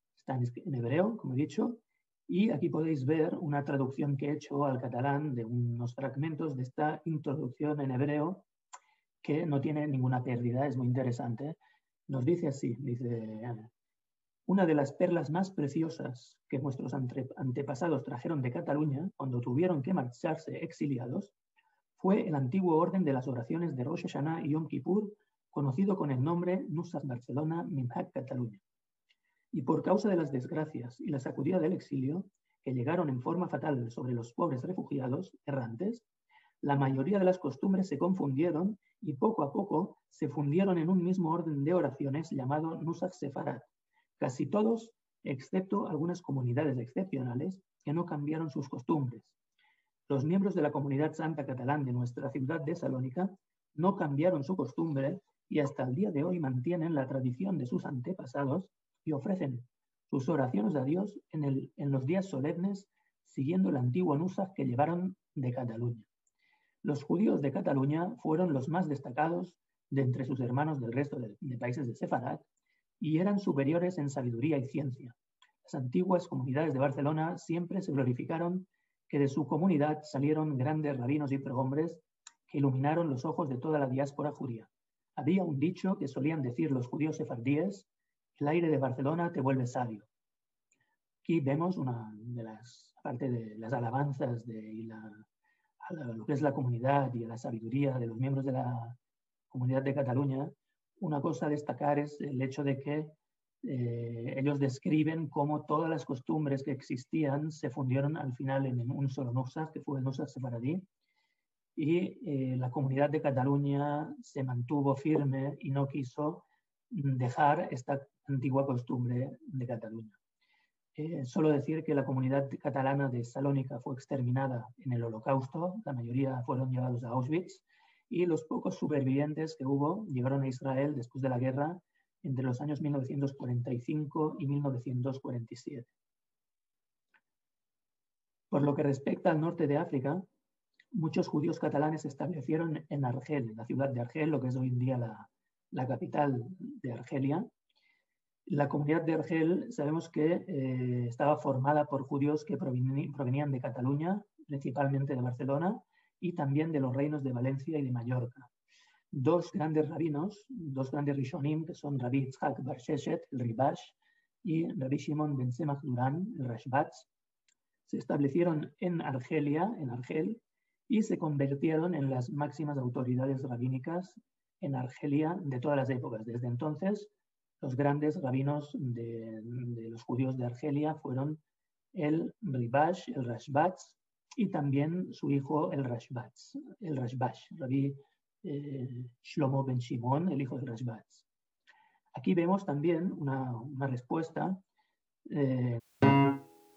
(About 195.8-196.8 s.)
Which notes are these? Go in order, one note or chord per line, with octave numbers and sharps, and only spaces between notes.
C#3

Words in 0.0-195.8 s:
está en hebreo, como he dicho, y aquí podéis ver una traducción que he hecho al catalán de unos fragmentos de esta introducción en hebreo que no tiene ninguna pérdida, es muy interesante. Nos dice así, dice, una de las perlas más preciosas que nuestros antepasados trajeron de Cataluña cuando tuvieron que marcharse exiliados fue el antiguo orden de las oraciones de Rosh Hashanah y Yom Kippur, conocido con el nombre Nusas Barcelona Minhag Cataluña. Y por causa de las desgracias y la sacudida del exilio, que llegaron en forma fatal sobre los pobres refugiados errantes, la mayoría de las costumbres se confundieron y poco a poco se fundieron en un mismo orden de oraciones llamado Nusach Sefarat, casi todos, excepto algunas comunidades excepcionales que no cambiaron sus costumbres. Los miembros de la comunidad santa catalán de nuestra ciudad de Salónica no cambiaron su costumbre y hasta el día de hoy mantienen la tradición de sus antepasados y ofrecen sus oraciones a Dios en, los días solemnes siguiendo el antiguo Nusach que llevaron de Cataluña. Los judíos de Cataluña fueron los más destacados de entre sus hermanos del resto de, países de Sefarat y eran superiores en sabiduría y ciencia. Las antiguas comunidades de Barcelona siempre se glorificaron que de su comunidad salieron grandes rabinos y pregombres que iluminaron los ojos de toda la diáspora judía. Había un dicho que solían decir los judíos sefardíes el aire de Barcelona te vuelve sabio. Aquí vemos una de las, aparte de las alabanzas de lo que es la comunidad y la sabiduría de los miembros de la comunidad de Cataluña, una cosa a destacar es el hecho de que eh, ellos describen cómo todas las costumbres que existían se fundieron al final en un solo Nusach, que fue el Nusach Sefaradí, y eh, la comunidad de Cataluña se mantuvo firme y no quiso dejar esta antigua costumbre de Cataluña. Eh, solo decir que la comunidad catalana de Salónica fue exterminada en el Holocausto, la mayoría fueron llevados a Auschwitz y los pocos supervivientes que hubo llegaron a Israel después de la guerra entre los años 1945 y 1947. Por lo que respecta al norte de África, muchos judíos catalanes se establecieron en Argel, en la ciudad de Argel, lo que es hoy en día la, capital de Argelia, La comunidad de Argel sabemos que eh, estaba formada por judíos que provenían de Cataluña, principalmente de Barcelona, y también de los reinos de Valencia y de Mallorca. Dos grandes rabinos, dos grandes rishonim, que son Rabbi Yitzhak Bar Sheshet, el Ribash, y Rabbi Shimon Ben Semach Durán, el Rashbatz, se establecieron en Argelia, en Argel, y se convirtieron en las máximas autoridades rabínicas en Argelia de todas las épocas. Desde entonces, los grandes rabinos de, los judíos de Argelia fueron el Ribash, el Rashbatz y también su hijo el Rashbatz, el Rashbash, Rabbi eh, Shlomo ben Shimon, el hijo del Rashbatz. Aquí vemos también una, respuesta eh,